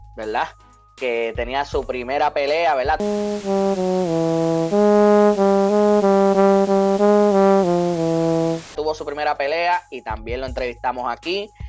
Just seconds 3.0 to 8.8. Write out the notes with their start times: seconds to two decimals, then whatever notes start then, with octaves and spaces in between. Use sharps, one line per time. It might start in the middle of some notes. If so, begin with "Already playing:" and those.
Already playing: G#3
3.43 G3
3.75 F#3
4.07 E3
4.72 G#3
5.37 G3
5.70 G#3
6.02 G3
6.34 G3
6.67 G3
6.99 G#3
7.31 G3
7.64 F3
7.96 E3